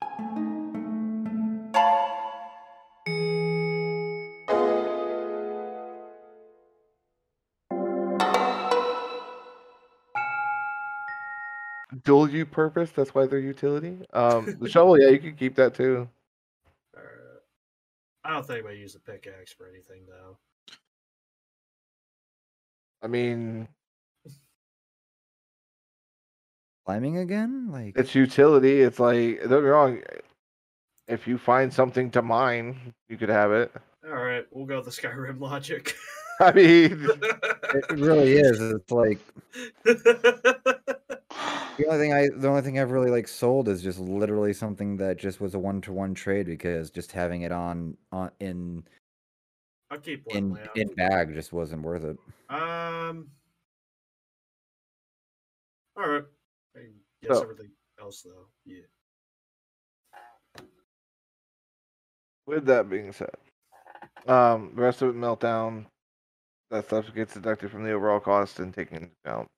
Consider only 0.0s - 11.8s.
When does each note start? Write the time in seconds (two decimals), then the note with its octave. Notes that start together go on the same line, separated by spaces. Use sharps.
0.02 G#5
0.19 A3
0.36 D#4
0.74 A3
1.26 A3
1.74 C#5 F5 A5 B5
3.06 E3 G#4 C#7
4.48 A3 B3 F4 G#4 B4 D#5
7.71 G3 C4 F4
8.20 F#4 G#4 A4 D#5
8.34 B3 E6
8.71 B4
10.15 G#5 F6 C#7 E7
11.08 A#6